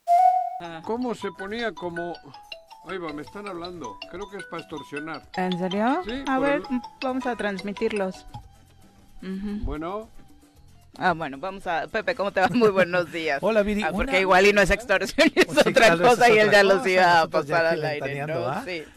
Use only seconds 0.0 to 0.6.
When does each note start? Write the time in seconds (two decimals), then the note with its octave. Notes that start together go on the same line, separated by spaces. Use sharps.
0.08 F5
0.19 F#5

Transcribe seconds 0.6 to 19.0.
cómo se ponía como... Ahí va, me están hablando. Creo que es para extorsionar. ¿En serio? Sí. A ver, vamos a transmitirlos. Bueno. Ah, bueno, vamos a... Pepe, ¿cómo te va? Muy buenos días. Hola, Viri. Ah, porque igual y no es extorsión, es pues otra cosa y él ya los iba a pasar al aire, ¿no? sí.